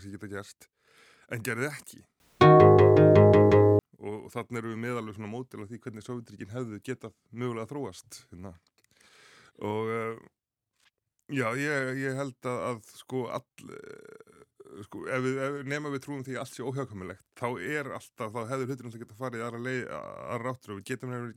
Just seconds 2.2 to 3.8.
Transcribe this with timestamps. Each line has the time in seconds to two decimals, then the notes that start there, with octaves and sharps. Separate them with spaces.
2.41 D#3 F#4
2.60 G#2
2.78 G#2
2.96 D#3
3.15 G#2
3.33 G#2
3.51 G#2